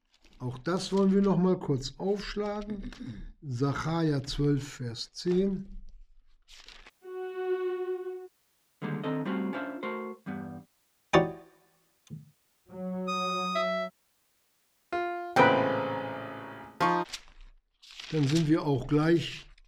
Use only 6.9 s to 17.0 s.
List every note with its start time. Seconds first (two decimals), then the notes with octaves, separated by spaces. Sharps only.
7.07 F#4
8.82 D3 D#3 G3 G#3 A#3
9.04 D#3 C4 D4 A4 D5 D#5
9.25 G3 A3 C4 C#4 F4 F#4
9.53 C#4 D4 F4 C5 E5
9.83 A3 F#4 A#4 C5
10.26 E2 G2 G3 B3
11.14 D#4 E4 F#4 G4 C#5 D5
12.70 F#3
13.08 D#6
13.55 E5
14.92 F4
15.36 A1 A#2 C#3 G#3 A3 C4 B4 G5
16.81 F3 D#4 F4 C#6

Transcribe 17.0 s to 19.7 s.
Dann sind wir auch gleich